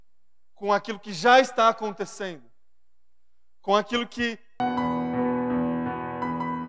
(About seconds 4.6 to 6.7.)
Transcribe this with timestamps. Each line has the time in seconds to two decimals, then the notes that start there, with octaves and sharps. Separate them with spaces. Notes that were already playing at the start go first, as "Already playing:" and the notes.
Already playing: E2 B2 B3 F#5
4.77 E2 B5
5.13 B2 B3
5.50 E2
5.86 B2 B3
6.22 E2 B5
6.40 B5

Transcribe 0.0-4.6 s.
com aquilo que já está acontecendo, com aquilo que